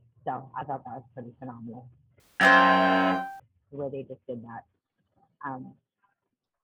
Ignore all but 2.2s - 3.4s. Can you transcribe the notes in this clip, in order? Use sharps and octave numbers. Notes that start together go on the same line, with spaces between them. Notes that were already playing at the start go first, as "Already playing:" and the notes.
F#2 E4 F4 C5 G5